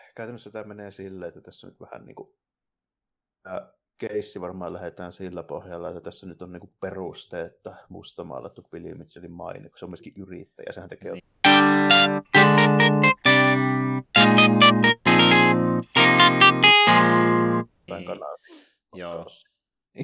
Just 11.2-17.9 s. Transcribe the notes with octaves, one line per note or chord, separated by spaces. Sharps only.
D3 G3 D4 G5
F5
D3 G#3 D4 G4
A#4
A#4
C5
C3 G3 D4 D5
A#2 G#3 D#4 F5
D#5
D5
A#4
A#2 F3 C4 D#4 G#4
A#4
G#4
C3 F3 A#3 D#4 A#4
F4
G4
G#4
A#2 F3 G#3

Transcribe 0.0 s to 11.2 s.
käytännössä tämä menee silleen, että tässä nyt vähän niin kuin, tämä keissi varmaan lähdetään sillä pohjalla, että tässä nyt on niinku peruste, että mustamaalattu Billy Mitchellin maine, kun se on myöskin yrittäjä, sehän tekee niin.